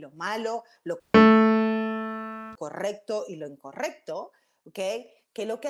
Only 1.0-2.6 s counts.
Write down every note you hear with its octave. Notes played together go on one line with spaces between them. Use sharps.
A3